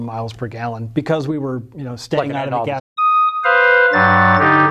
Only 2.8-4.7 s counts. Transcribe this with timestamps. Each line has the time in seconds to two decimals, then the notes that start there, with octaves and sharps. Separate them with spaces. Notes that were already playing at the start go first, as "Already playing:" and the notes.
2.97 D#6
3.44 B4 C5 F5
3.93 G2 F#3 A6
4.39 D3 D#4 G4